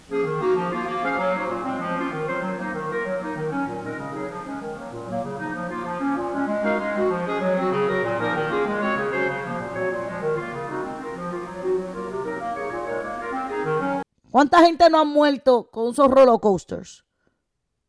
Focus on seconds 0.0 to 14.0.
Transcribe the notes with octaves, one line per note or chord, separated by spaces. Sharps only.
F3 A#3 C#4 G#4
D#3
A#3 D#4 F#4
F3
A#3 F4
A#3
C#4 G#4 C5 F5
F#3
A#3 D#4 F#4 C5
A#2
G#3 C4
F3
A#3 C#4 F4
D#3
F#3 C4 F4 C5
F#3
A#3 D#4
D#3
A#3 F4 A#4
F#3
A#3 D#4
D#3
F#3 C#4
A#2
G#3 C4 D#4 A#4
C#3
F#3 C4 D#4 G#4
F3
G#3 C#4
D#3
F#3 A#3
A#2
F#3 A#3
C#3
F3 A#3 D#4
F3
A#3 F4
F3
A#3 C#4
A#2
G#3 C#4
G#3
D#4 F#4 A#4 F5
G#3
C4 F#4
F3
G#3 C#4 G#4
F#3
C4 F#4
C#3
F#3 C4 F#4 A#4
A#2
F3 A#3 D#4 A#4
D#3
A#3 C#4 F4 G#4
G#3
C4 F#4 C#5
C#3
F#3 C#4 F#4 C5
C#3
F3 A#3
A#2
F#3 C4 F#4 C#5
A#2
F3 G#3
D#3
A#3 F4
C#3
G#3 C4 D#4 F#4
C4
F4 A#4
F3
A#3 F4
F#3
C4 D#4 F#4
F#3
A#3 F4 A#4
C3
F#3 C4 D#4 A#4
A#3
D#4 G#4 C#5
A#2
G#3 D#4 A#4 C#5
A#3
F4 A#4
C4
D#4 G#4
D#3
F#3 C#4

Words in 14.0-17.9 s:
¿Cuánta gente no ha muerto con esos roller coasters?